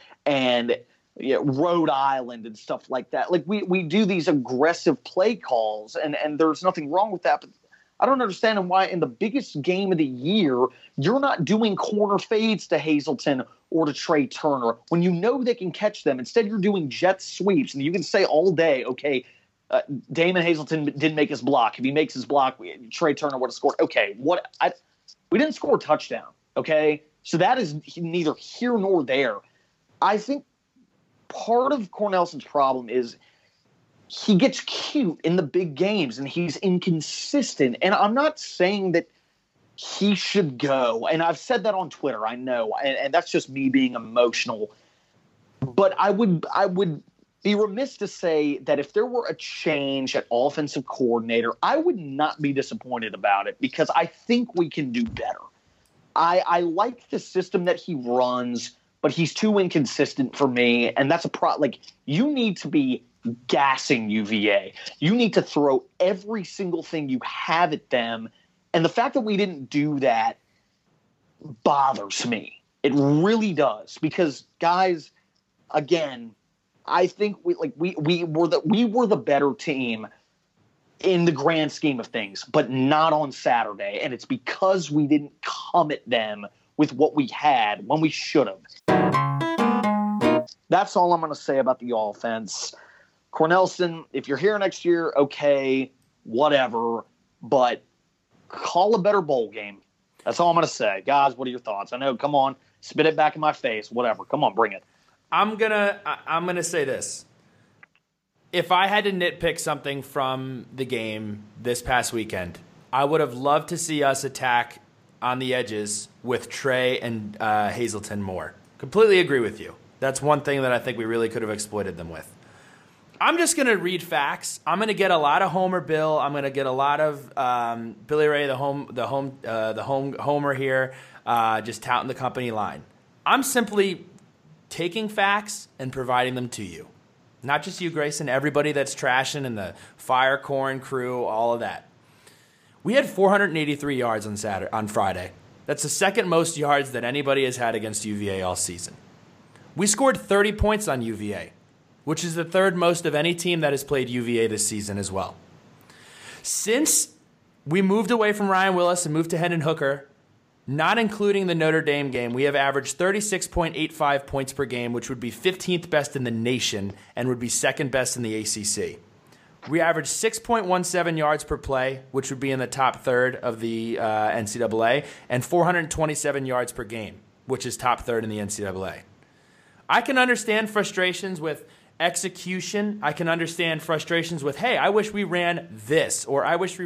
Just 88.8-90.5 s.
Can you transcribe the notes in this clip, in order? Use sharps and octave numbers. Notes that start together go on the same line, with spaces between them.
A2 D3 D#3 F3 F#3 E4
C#3 C6
E4
G#3 A#3 B3
G#3
B2 A#3 D4 D#4 F4